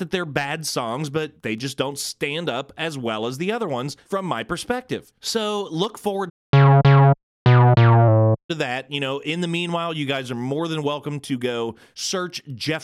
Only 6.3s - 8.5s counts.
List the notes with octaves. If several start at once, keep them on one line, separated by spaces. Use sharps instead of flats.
C#3
C#3
B2
A#2
A2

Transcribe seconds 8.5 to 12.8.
to that. You know, in the meanwhile, you guys are more than welcome to go search Jeff